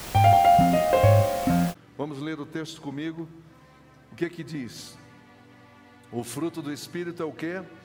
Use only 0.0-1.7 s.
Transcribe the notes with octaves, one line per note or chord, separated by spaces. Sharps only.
G#2 G5
F5
G5
F5
F3 C4
D#5
C5
G#2 C#5
F3 C4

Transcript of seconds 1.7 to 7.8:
Vamos ler o texto comigo. O que que diz? O fruto do Espírito é o que?